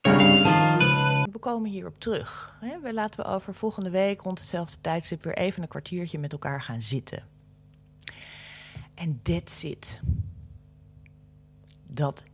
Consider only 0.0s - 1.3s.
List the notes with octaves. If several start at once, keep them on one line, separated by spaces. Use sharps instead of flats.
C2 G2 C#3 C#5
F5
D#3 F3 F4 A5
C#2 B4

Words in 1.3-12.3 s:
we komen hierop terug. Hè? We laten we over volgende week rond hetzelfde tijdstip weer even een kwartiertje met elkaar gaan zitten. En that's it. Dat